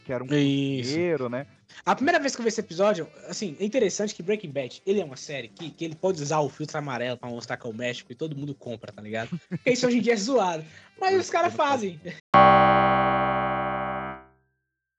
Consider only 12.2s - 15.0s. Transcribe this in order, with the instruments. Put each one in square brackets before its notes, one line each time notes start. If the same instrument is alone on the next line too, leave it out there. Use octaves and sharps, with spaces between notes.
[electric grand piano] C2 [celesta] D5 G5 C#6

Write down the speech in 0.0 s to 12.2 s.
que era um cozinheiro, né? A primeira vez que eu vi esse episódio, assim, é interessante que Breaking Bad, ele é uma série que, que ele pode usar o filtro amarelo pra mostrar que é o México e todo mundo compra, tá ligado? Porque isso hoje em dia é zoado. Mas os caras fazem.